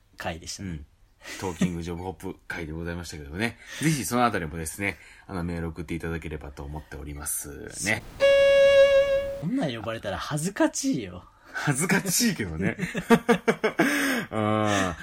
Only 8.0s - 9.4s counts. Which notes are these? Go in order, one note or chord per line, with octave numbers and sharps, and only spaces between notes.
C#5